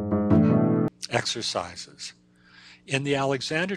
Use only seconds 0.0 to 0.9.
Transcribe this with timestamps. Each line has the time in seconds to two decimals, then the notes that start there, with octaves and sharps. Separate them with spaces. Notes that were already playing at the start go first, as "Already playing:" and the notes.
Already playing: G#2
0.11 G#2
0.30 A2 E3 A3 D4
0.50 B2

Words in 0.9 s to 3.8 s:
exercises. In the Alexander